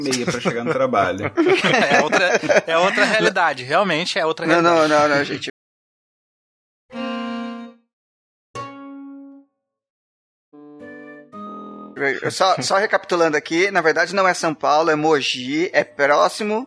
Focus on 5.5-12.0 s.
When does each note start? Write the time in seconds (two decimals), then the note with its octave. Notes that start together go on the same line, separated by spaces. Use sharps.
6.92 A#3 C4
8.55 C#4
10.53 D3
10.80 B3 D5
11.33 G#3 D#4 D#6
11.45 E1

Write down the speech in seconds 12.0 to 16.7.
eu Só, só recapitulando aqui, na verdade não é São Paulo, é Mogi, é próximo,